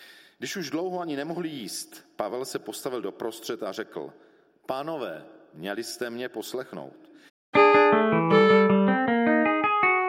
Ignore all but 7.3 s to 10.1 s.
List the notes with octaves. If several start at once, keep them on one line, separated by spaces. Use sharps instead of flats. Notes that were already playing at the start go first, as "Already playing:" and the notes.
D4 G#4
D4
A3
E3
G3 A4
G3
G3
C4
A#3
D#4
G#4
G#4
F#4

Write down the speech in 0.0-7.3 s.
Když už dlouho ani nemohli jíst, Pavel se postavil do prostřed a řekl, pánové, měli jste mě poslechnout.